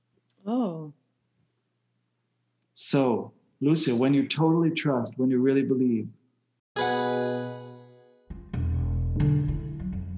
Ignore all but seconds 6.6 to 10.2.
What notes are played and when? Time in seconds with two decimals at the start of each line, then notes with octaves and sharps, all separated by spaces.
6.76 B2 G#4 B4 F#5
8.30 F4
8.53 E1
9.20 D3
9.48 E4
9.79 F#3
9.93 F2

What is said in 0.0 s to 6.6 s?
Oh. So, Lucia, when you totally trust, when you really believe,